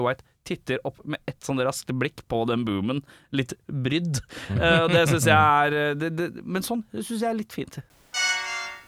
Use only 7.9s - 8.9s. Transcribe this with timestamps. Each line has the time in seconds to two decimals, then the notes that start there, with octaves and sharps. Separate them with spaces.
8.13 A#3 D4 F#4 F#5
8.45 F5